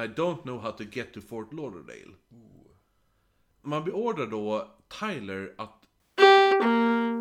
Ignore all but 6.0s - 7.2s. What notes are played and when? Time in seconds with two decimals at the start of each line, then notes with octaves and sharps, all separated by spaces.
6.18 G4
6.62 A#3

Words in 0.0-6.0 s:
I don't know how to get to Fort Lauderdale. Man beordrar då Tyler att